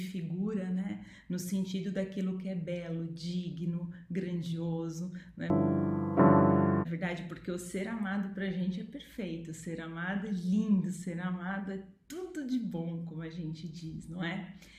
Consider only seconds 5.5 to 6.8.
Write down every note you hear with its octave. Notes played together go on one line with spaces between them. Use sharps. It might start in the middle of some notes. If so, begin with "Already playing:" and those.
Already playing: G2 D3 F3 C#4 E4
G2 D3 F3 C#4 E4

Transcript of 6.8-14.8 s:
verdade? Porque o ser amado para a gente é perfeito, ser amado é lindo, ser amado é tudo de bom, como a gente diz, não é?